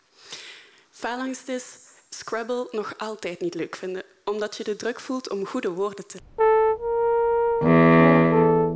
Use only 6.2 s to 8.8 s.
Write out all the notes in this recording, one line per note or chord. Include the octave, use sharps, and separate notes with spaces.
A4
A#4
E2
C#4
A4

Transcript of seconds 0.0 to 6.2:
Faalangst is Scrabble nog altijd niet leuk vinden, omdat je de druk voelt om goede woorden te